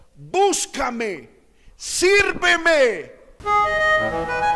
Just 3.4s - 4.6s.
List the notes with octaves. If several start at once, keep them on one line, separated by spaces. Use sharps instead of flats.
G#4
D#5
D#5
A2
E3
B4
G#5